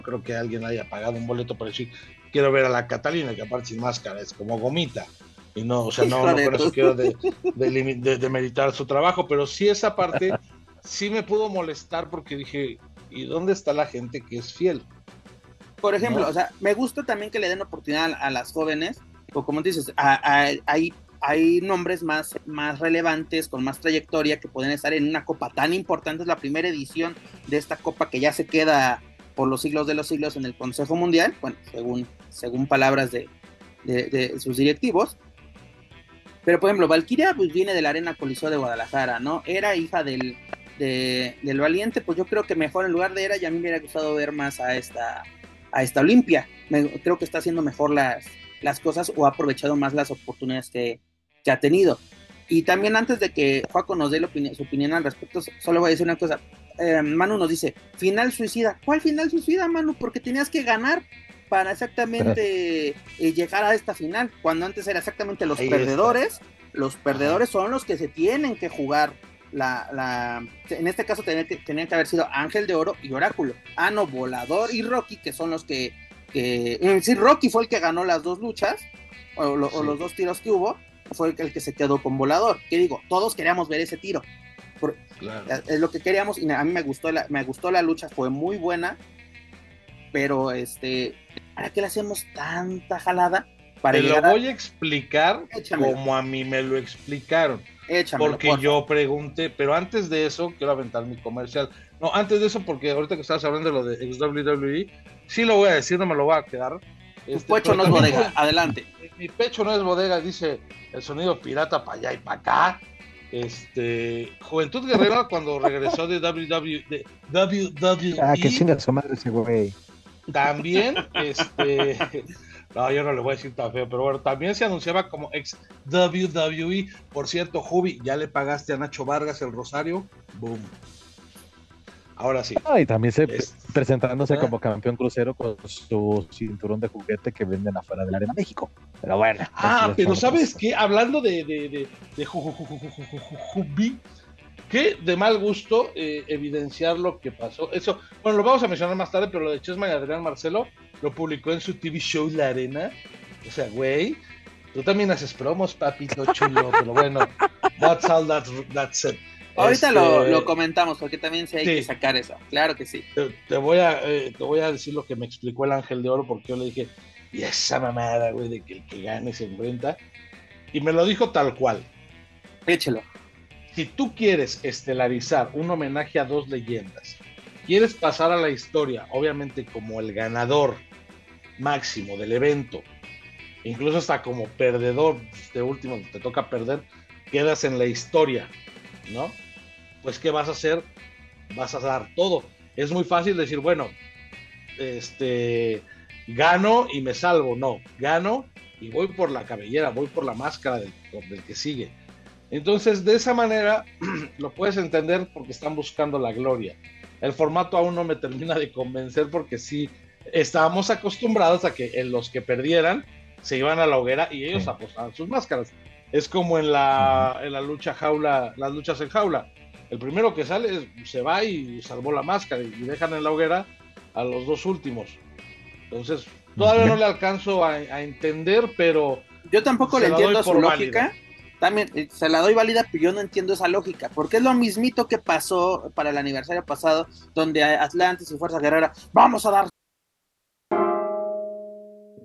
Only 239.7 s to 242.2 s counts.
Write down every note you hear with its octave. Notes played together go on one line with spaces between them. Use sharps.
G#3 F4 G4 E5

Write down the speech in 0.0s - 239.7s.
creo que alguien haya pagado un boleto para decir quiero ver a la Catalina, que aparte sin máscara es como gomita. Y no, o sea, no, no por eso quiero de, de, su trabajo, pero sí esa parte sí me pudo molestar porque dije, ¿y dónde está la gente que es fiel? Por ejemplo, o sea, me gusta también que le den oportunidad a, las jóvenes, o como dices, hay, hay nombres más, más relevantes, con más trayectoria, que pueden estar en una copa tan importante, es la primera edición de esta copa que ya se queda por los siglos de los siglos en el Consejo Mundial, bueno, según, según palabras de, de sus directivos, pero, por ejemplo, Valkyria pues, viene de la Arena Coliseo de Guadalajara, ¿no? Era hija del, del Valiente, pues yo creo que mejor en lugar de Era, y a mí me hubiera gustado ver más a esta, a esta Olimpia. creo que está haciendo mejor las, las cosas o ha aprovechado más las oportunidades que, ha tenido. Y también antes de que Juaco nos dé su opinión al respecto, solo voy a decir una cosa. Eh, Manu nos dice, final suicida. ¿Cuál final suicida, Manu? Porque tenías que ganar para exactamente eh, llegar a esta final, cuando antes era exactamente los perdedores, los perdedores son los que se tienen que jugar la, la en este caso tenían que, tenían que haber sido Ángel de Oro y Oráculo, Ano, Volador y Rocky, que son los que, que sí, Rocky fue el que ganó las dos luchas, o, los dos tiros que hubo, fue el que se quedó con Volador, que digo, todos queríamos ver ese tiro, es lo que queríamos y a mí me gustó la, me gustó la lucha, fue muy buena, pero este, ¿para qué le hacemos tanta jalada? Para Te lo voy a explicar como a mí me lo explicaron. porque yo pregunté, pero antes de eso, quiero aventar mi comercial. No, antes de eso, porque ahorita que estabas hablando de lo de WWE, sí lo voy a decir, no me lo voy a quedar. Tu este, pecho no es bodega, adelante. Mi pecho no es bodega, dice el sonido pirata para allá y para acá. Este, Juventud Guerrera cuando regresó de WWE, de WWE. Ah, que chinga su madre ese güey. También, este, no, yo no le voy a decir tan feo, pero bueno, también se anunciaba como ex WWE. Por cierto, Jubi, ¿ya le pagaste a Nacho Vargas el Rosario? Boom. Ahora sí. y también se presentándose ah. como campeón crucero con su cinturón de juguete que venden afuera de la Arena México. Pero bueno. Ah, pero ¿sabes qué? Hablando de, de, de, de Jubi, que de mal gusto eh, evidenciar lo que pasó. Eso, bueno, lo vamos a mencionar más tarde, pero lo de Chesma y Adrián Marcelo lo publicó en su TV show La Arena. O sea, güey, tú también haces promos, papito chulo, pero bueno, that's all that's, it. Ahorita lo, este, comentamos porque también sí hay que sacar eso, claro que sí. Te, voy a, eh, te voy a decir lo que me explicó el Ángel de Oro porque yo le dije, y esa mamada, güey, de que el que gane se enfrenta. Y me lo dijo tal cual. Échelo si tú quieres estelarizar un homenaje a dos leyendas, quieres pasar a la historia, obviamente como el ganador máximo del evento, incluso hasta como perdedor, de último te toca perder, quedas en la historia, ¿no? Pues ¿qué vas a hacer? Vas a dar todo. Es muy fácil decir, bueno, este, gano y me salvo. No, gano y voy por la cabellera, voy por la máscara del, del que sigue entonces, de esa manera lo puedes entender porque están buscando la gloria. El formato aún no me termina de convencer porque sí estábamos acostumbrados a que en los que perdieran se iban a la hoguera y ellos apostaban sus máscaras. Es como en la, en la lucha jaula, las luchas en jaula. El primero que sale se va y salvó la máscara y dejan en la hoguera a los dos últimos. Entonces, todavía no le alcanzo a, entender, pero. Yo tampoco le entiendo su lógica también eh, se la doy válida, pero yo no entiendo esa lógica, porque es lo mismito que pasó para el aniversario pasado, donde Atlantis y Fuerza Guerrera, vamos a dar